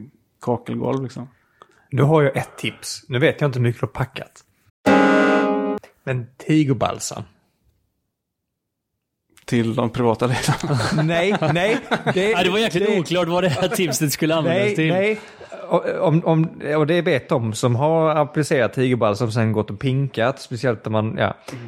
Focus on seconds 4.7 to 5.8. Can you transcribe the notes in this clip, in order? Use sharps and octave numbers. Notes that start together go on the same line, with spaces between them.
D3 D#3 G3 G#3 C4 C#4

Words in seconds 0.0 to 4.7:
kakelgolv. Liksom. Du har ju ett tips. Nu vet jag inte hur mycket du har packat.